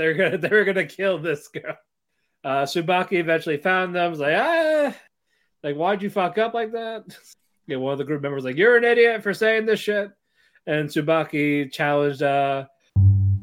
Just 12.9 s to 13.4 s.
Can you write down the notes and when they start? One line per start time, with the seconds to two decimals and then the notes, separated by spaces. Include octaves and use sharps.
12.96 G2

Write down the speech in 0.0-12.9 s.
They're gonna, they were gonna kill this girl. Uh, Tsubaki eventually found them. Was like, ah, like, why'd you fuck up like that? Yeah, one of the group members was like, you're an idiot for saying this shit. And Tsubaki challenged uh,